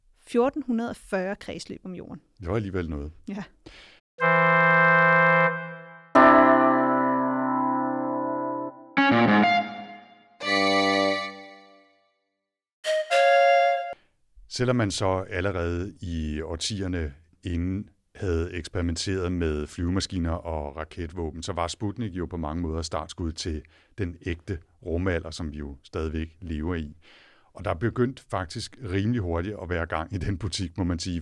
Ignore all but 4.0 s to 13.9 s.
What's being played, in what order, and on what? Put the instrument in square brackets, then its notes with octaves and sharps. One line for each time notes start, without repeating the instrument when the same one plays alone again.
[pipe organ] E3 C5
[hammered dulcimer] C3 D4 E4
[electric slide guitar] C#4
A#2
G#2
F5
[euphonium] G2 [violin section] D5 B6 C#7
[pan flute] D#5
[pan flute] C#5 [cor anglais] F5